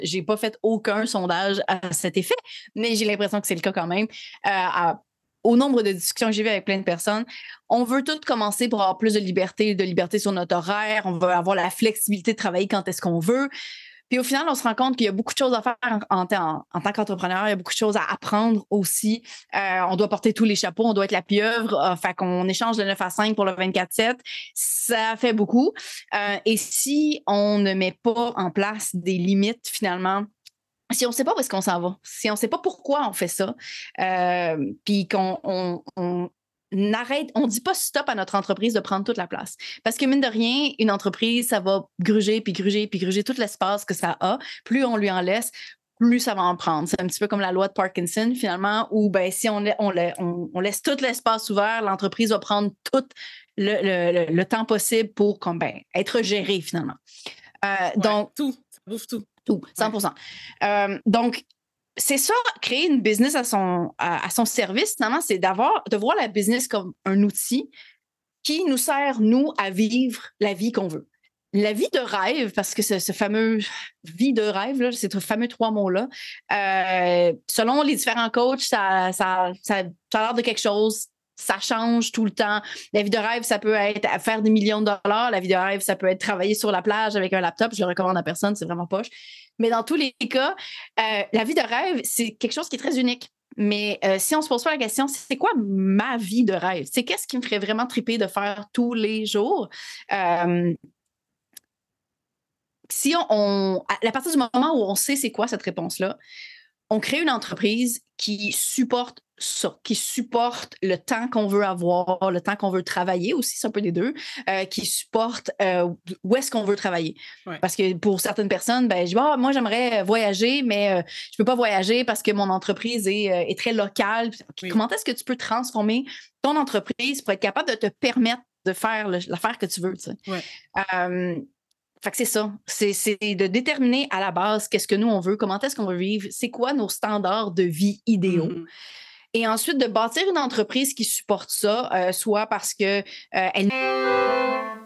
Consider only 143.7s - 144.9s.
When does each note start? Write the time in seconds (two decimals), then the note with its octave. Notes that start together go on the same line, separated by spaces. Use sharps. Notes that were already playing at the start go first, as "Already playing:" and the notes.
Already playing: C4
143.81 G4
144.03 B4
144.26 A3
144.49 A3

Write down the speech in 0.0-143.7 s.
J'ai pas fait aucun sondage à cet effet mais j'ai l'impression que c'est le cas quand même. À au nombre de discussions que j'ai vues avec plein de personnes, on veut tout commencer pour avoir plus de liberté, de liberté sur notre horaire, on veut avoir la flexibilité de travailler quand est-ce qu'on veut. Puis au final, on se rend compte qu'il y a beaucoup de choses à faire en, tant qu'entrepreneur, il y a beaucoup de choses à apprendre aussi. Euh, on doit porter tous les chapeaux, on doit être la pieuvre, euh, fait qu'on échange de 9 à 5 pour le 24-7. Ça fait beaucoup. Euh, et si on ne met pas en place des limites finalement si on ne sait pas où est-ce qu'on s'en va, si on ne sait pas pourquoi on fait ça, euh, puis qu'on on, on arrête, on dit pas stop à notre entreprise de prendre toute la place. Parce que mine de rien, une entreprise, ça va gruger, puis gruger, puis gruger tout l'espace que ça a. Plus on lui en laisse, plus ça va en prendre. C'est un petit peu comme la loi de Parkinson, finalement, où ben, si on, on, on, on laisse tout l'espace ouvert, l'entreprise va prendre tout le, le, le, temps possible pour comme, ben, être gérée, finalement. Euh, ouais, donc, tout, ça bouffe tout. Tout, 100 ouais. euh, Donc, c'est ça, créer une business à son, service, finalement, c'est d'avoir, de voir la business comme un outil qui nous sert, nous, à vivre la vie qu'on veut. La vie de rêve, parce que ce, ce fameux vie de rêve, là, ces fameux trois mots-là, euh, selon les différents coachs, ça, ça, ça, ça a l'air de quelque chose ça change tout le temps. La vie de rêve, ça peut être faire des millions de dollars. La vie de rêve, ça peut être travailler sur la plage avec un laptop. Je le recommande à personne, c'est vraiment poche. Mais dans tous les cas, euh, la vie de rêve, c'est quelque chose qui est très unique. Mais euh, si on se pose pas la question, c'est quoi ma vie de rêve? C'est qu'est-ce qui me ferait vraiment triper de faire tous les jours? Euh, si on, on, à partir du moment où on sait c'est quoi cette réponse-là, on crée une entreprise qui supporte ça, qui supporte le temps qu'on veut avoir, le temps qu'on veut travailler aussi, c'est un peu des deux, euh, qui supporte euh, où est-ce qu'on veut travailler. Ouais. Parce que pour certaines personnes, ben, je dis, oh, moi, j'aimerais voyager, mais euh, je peux pas voyager parce que mon entreprise est, euh, est très locale. Oui. Comment est-ce que tu peux transformer ton entreprise pour être capable de te permettre de faire l'affaire que tu veux, tu sais? Ouais. Fait que c'est ça. C'est, de déterminer à la base qu'est-ce que nous on veut, comment est-ce qu'on veut vivre, c'est quoi nos standards de vie idéaux. Mm-hmm. Et ensuite, de bâtir une entreprise qui supporte ça, euh, soit parce que euh, elle,